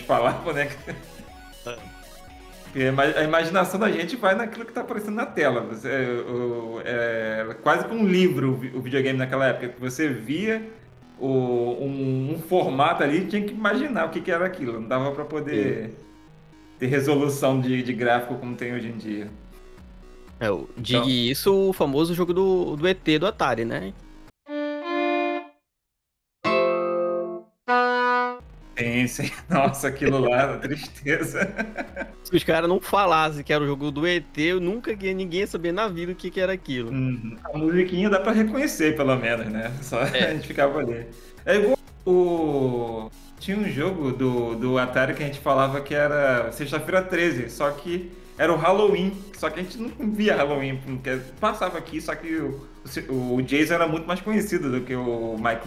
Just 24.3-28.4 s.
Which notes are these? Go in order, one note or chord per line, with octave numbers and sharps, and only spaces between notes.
D4
D4 F4
F3 A3 G4 C5 E5 D#6
B3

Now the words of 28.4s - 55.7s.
Sim, sim. Nossa, aquilo lá, tristeza. Se os caras não falassem que era o jogo do ET, eu nunca ia ninguém saber na vida o que, que era aquilo. Uhum. A musiquinha dá pra reconhecer, pelo menos, né? Só é. a gente ficava ali. É igual o tinha um jogo do, do Atari que a gente falava que era sexta-feira 13, só que era o Halloween, só que a gente não via Halloween, porque passava aqui, só que o, o Jason era muito mais conhecido do que o Mike